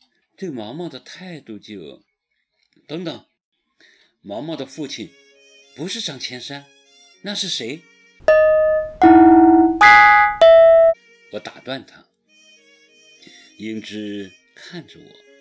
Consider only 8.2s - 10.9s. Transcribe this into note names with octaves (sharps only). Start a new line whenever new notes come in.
D#5
D#4 E4 F#5
G#5 D#6 F#6 G#6 B6 C7
E5